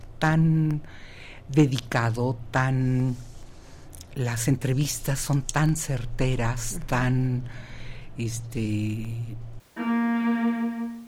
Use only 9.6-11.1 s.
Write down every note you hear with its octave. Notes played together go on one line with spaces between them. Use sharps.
A#3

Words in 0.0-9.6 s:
tan dedicado, tan... Las entrevistas son tan certeras, tan este,